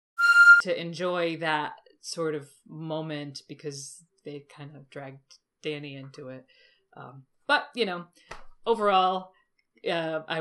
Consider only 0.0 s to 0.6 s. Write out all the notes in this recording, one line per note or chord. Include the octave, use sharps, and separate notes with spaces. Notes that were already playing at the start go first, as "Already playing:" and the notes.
F6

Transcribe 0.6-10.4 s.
to enjoy that sort of moment because they kind of dragged Dany into it. Um, but you know, overall, uh, I